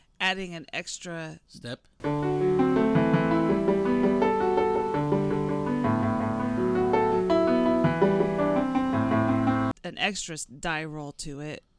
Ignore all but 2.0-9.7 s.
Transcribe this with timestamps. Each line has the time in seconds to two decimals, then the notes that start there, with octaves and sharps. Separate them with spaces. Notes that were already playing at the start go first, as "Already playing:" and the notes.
2.04 D3
2.23 F#4
2.41 F#3
2.59 C4
2.76 A3
2.95 E3
3.13 E3
3.31 E4
3.49 G3
3.68 G3
3.85 B3
4.03 G3
4.22 A4
4.40 F#4
4.57 A4
4.76 A4
4.94 D3
5.12 G3
5.30 D3
5.49 D3
5.66 B3
5.84 A2
6.03 A2
6.21 A2
6.40 B3
6.57 F#3
6.75 F#4
6.93 A4
7.12 F#3
7.30 E4
7.47 B3
7.66 E4
7.84 E3
8.02 G3
8.20 G3
8.38 D4
8.56 C4
8.75 C4
8.93 A2
9.11 A2
9.28 C4
9.47 C4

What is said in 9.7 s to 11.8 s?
an extra die roll to it